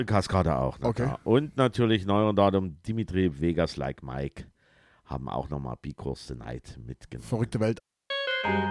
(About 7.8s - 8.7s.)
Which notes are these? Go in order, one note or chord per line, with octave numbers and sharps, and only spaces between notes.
C#5
C5 F#6 C7
F#2 G3 G#3 F#4 G#5 A#5 G6